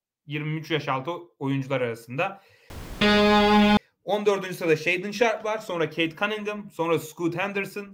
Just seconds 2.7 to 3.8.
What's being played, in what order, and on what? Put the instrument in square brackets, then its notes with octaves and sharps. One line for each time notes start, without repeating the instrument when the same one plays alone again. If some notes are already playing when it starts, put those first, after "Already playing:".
[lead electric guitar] G#3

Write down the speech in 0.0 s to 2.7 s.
23 yaş altı oyuncular arasında.